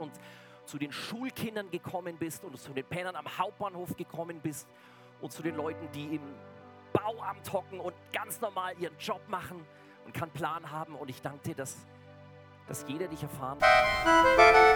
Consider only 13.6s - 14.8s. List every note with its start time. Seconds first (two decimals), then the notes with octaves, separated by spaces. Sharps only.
13.62 D#5 E5 F#5 G5 C6
13.84 C6
14.06 E4 F#6
14.24 C5
14.38 F4 A4 E5 D6
14.53 A4 F#5